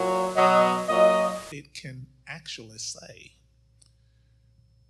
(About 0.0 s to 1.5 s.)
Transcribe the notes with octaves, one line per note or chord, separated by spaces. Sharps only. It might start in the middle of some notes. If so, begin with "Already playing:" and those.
Already playing: A#2 F#3
B2 F#3 D#5
A#2 F#3 D#5